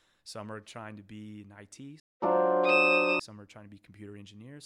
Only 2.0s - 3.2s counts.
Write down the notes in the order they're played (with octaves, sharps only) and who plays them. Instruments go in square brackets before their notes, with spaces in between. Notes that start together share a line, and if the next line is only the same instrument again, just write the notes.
[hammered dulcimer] F#3 D4 F4 [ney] C5
[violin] D#6 E7